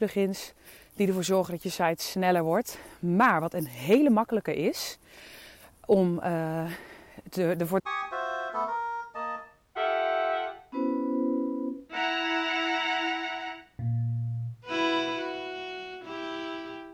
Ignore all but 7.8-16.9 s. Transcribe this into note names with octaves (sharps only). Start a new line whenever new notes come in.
G4 G#5 C#6 D#6
F4 F#4 C5 E5
A3 B3 A4
A#4
A#3 D#5 A5
F4 G4 A4 E5 F#5
B3 C#4 E4 F#4 B4 C5
E4 F#5 A#5
A#2
E4 F#4 B4
F#4
E4 G4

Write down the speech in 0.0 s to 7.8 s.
plugins, die ervoor zorgen dat je site sneller wordt. Maar wat een hele makkelijke is, om ervoor